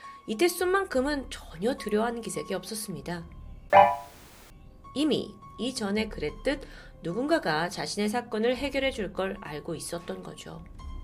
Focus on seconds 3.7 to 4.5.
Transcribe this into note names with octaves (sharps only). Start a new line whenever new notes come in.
D5 F5 G5 G#5 B5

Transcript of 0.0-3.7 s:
이때 순만큼은 전혀 두려워하는 기색이 없었습니다.